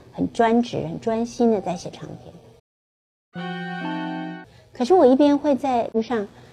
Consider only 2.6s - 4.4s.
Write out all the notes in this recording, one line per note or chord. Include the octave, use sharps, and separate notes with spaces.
F3 F#4 F#5 G5
C4 D#4 E5 A5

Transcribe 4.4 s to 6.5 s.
可是我一边会在路上